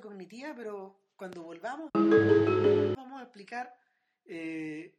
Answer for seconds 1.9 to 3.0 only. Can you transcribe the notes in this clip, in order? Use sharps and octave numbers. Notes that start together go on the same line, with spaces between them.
G#3 E4
A4
G#2
G#4
G#2
F#4
D4 G#4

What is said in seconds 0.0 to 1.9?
cognitiva, pero cuando volvamos